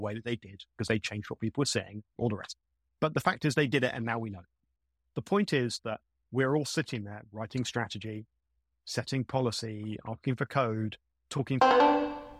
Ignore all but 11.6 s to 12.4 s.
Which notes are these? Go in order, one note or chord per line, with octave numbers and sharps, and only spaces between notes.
C4
B3
D4